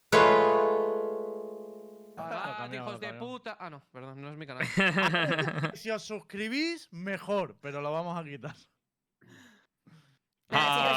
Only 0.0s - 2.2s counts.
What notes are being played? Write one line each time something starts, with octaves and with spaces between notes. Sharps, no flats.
G#3 A3 F4 B4 C#5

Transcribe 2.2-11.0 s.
Lo Ah, hijos de puta. Ah, no, perdón, no es mi canal. Si os suscribís, mejor, pero lo vamos a quitar. Ah.